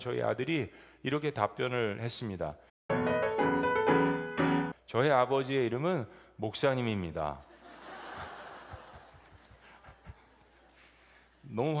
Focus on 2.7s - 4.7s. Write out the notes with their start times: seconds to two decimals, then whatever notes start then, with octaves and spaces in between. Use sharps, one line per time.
2.89 F#1 E2 B2 A4 C#5
3.06 B4 D#5
3.22 A4 C#5
3.38 E1 E2 C#3 F#3 G#4 B4
3.63 B4
3.75 A4
3.87 E1 E2 C#3 F#3 G#4 B4
4.37 E1 E2 C#3 F#3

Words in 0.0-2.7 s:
저희 아들이 이렇게 답변을 했습니다.